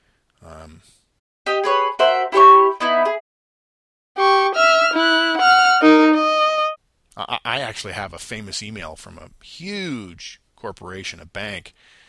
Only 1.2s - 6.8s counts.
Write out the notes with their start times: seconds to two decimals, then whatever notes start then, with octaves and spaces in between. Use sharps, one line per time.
1.46 G4 D#5
1.64 G#4 B4 C#5
1.99 F#4 A#4 C5 E5
2.32 E4 G4 C#5 C#6
2.80 B3 D#4 E4
3.05 G#4
4.18 G4 C#6
4.55 E5 F6
4.94 E4 F#6
5.38 F#5 F6
5.82 D#4 A#4
6.14 D#5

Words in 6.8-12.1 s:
I, I actually have a famous email from a huge corporation, a bank,